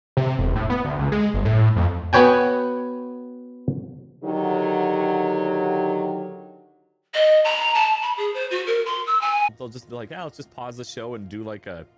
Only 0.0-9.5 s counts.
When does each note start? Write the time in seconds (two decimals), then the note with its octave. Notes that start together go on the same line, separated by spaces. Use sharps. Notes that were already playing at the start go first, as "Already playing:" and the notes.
0.17 C3
0.39 E1
0.56 A2
0.70 B3
0.85 D2
0.99 C#2
1.12 G#3
1.34 G1
1.45 A2
1.76 F2
2.13 B3 F#4 B4 C#5 G5 G#5
4.24 D3 D#3 F#3 G4
7.14 D#5
7.45 A#5
7.75 A5
8.02 B5
8.17 G#4
8.34 C5
8.51 F#4
8.67 A#4
8.86 C6
9.07 E6
9.21 G#5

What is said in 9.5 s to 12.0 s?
they'll just be like, "Oh, let's just pause the show and do like a